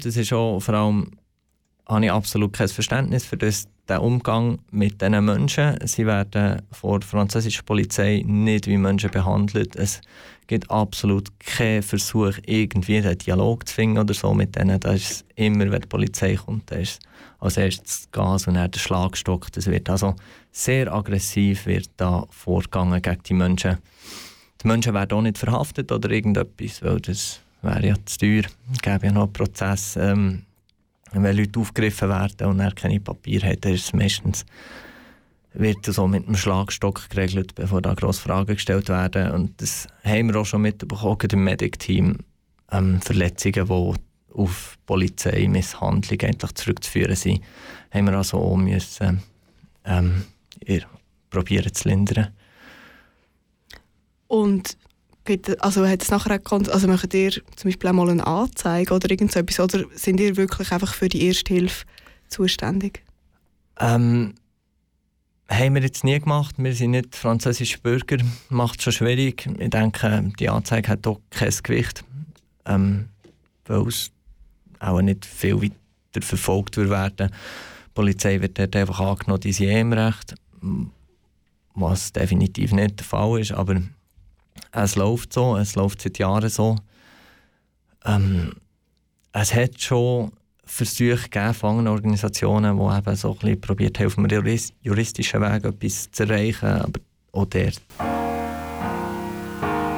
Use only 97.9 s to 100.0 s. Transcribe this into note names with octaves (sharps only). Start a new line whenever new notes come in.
D#2 D#3 A#3 C#4
G#2 F3 A#3
D#2 D#3 G#3